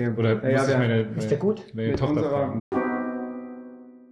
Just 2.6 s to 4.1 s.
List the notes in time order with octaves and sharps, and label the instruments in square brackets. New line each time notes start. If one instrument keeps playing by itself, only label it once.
[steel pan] B3 C4 D#4 F#4 G4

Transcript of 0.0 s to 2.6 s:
okay. Oder Ja, ja, muss ich der- meine, Ist meine, der gut? meine Mit Tochter unserer- fragen?